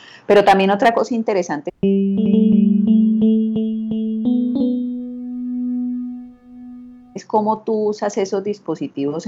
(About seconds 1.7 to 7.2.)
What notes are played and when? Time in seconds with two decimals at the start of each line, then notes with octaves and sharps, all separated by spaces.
1.83 G3
2.17 A3
2.26 G3
2.33 A3
2.52 G3
2.87 A3
3.22 A3
3.56 A3
3.91 A3
4.25 B3
4.55 C#4
4.60 B3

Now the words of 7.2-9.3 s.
es cómo tú usas esos dispositivos